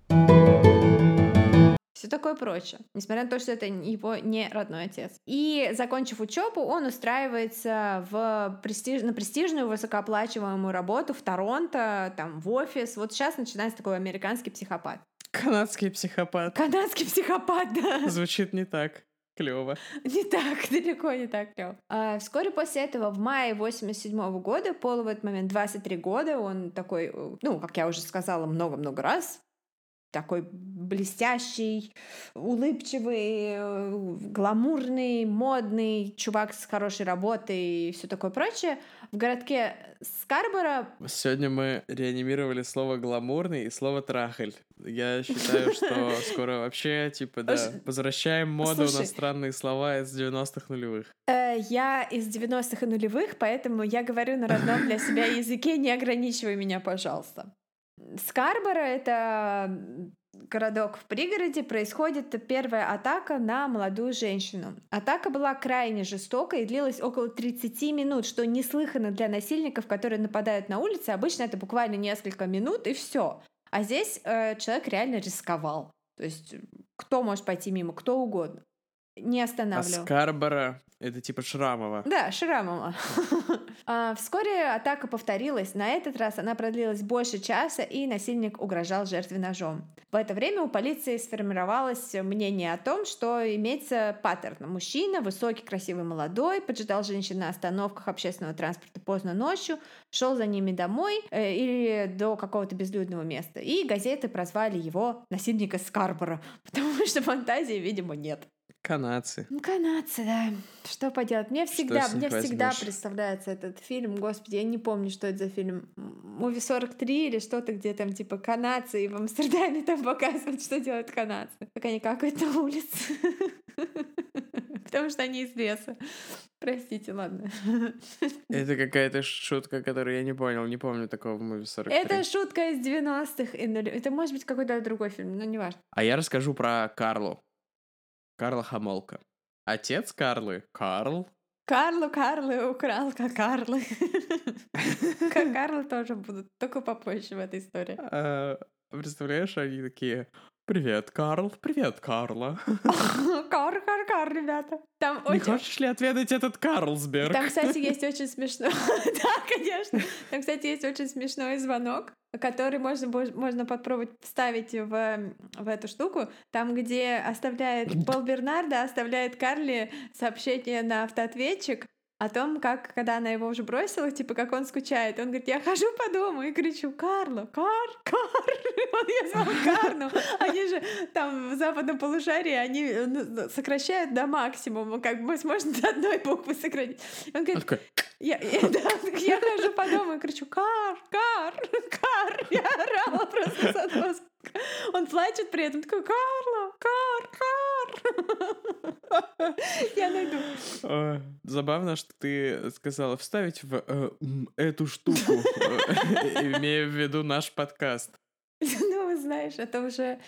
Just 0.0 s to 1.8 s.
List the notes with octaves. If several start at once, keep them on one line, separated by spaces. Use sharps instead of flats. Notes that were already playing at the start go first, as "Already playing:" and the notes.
E3
E3 B4
A2
A2 A4
E3
E3
A2
A2
E3